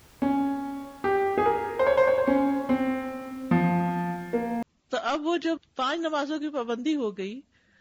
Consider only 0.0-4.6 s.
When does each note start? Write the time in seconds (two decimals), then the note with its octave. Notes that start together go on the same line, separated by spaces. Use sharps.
0.22 C#4
1.04 G4
1.38 G#4
1.46 A#4
1.79 C5
1.87 C#5
1.97 C5
2.07 C#5
2.18 C5
2.27 C#4
2.69 C4
3.51 F3
4.33 A#3